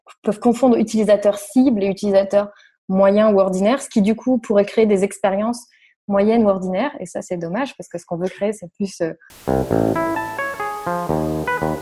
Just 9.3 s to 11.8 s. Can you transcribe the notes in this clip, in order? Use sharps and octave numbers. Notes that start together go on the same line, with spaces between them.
C2
A1
E4
A5
C#5
G#4
F3
D#2
B4
D#2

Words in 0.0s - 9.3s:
peuvent confondre utilisateur cible et utilisateur moyen ou ordinaire, ce qui du coup pourrait créer des expériences moyenne ou ordinaire. Et ça, c'est dommage parce que ce qu'on veut créer, c'est plus euh,